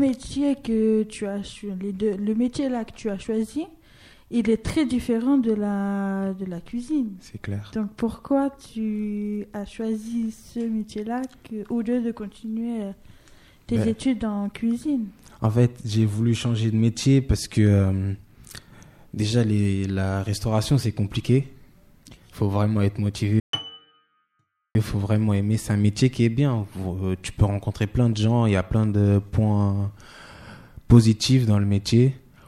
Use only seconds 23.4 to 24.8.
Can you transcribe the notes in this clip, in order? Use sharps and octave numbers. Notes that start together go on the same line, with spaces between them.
F#7